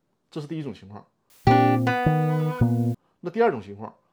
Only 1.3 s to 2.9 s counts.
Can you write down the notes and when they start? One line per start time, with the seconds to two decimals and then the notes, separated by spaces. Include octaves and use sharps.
1.47 A#2 A#3 C4 D4 G4
1.87 B3
2.06 D#3
2.61 A#2 A#3 B3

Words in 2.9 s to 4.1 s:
那第二种情况